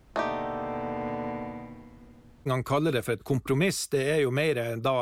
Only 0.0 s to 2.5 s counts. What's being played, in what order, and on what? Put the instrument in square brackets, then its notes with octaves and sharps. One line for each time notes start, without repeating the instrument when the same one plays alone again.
[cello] D#2 B2 [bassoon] D3 [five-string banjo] A3 D#4 G4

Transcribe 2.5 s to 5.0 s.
engang kalle det for et kompromiss, det er jo mer da